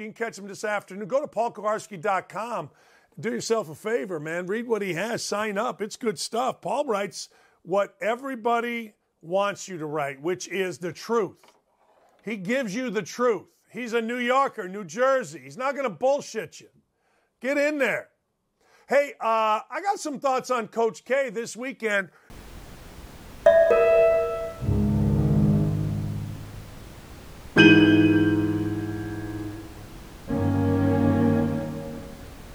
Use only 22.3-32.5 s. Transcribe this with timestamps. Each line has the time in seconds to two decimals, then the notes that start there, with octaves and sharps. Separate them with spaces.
23.46 D5 E5
23.70 A#4 E5
24.62 G#1 C#2
27.56 G#2 E3 G6 D#7 F#7
30.29 G1 D#3 A#3 C#4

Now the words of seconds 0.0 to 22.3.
You can catch him this afternoon. Go to paulkuharsky.com. Do yourself a favor, man. Read what he has. Sign up. It's good stuff. Paul writes what everybody wants you to write, which is the truth. He gives you the truth. He's a New Yorker, New Jersey. He's not going to bullshit you. Get in there. Hey, uh, I got some thoughts on Coach K this weekend.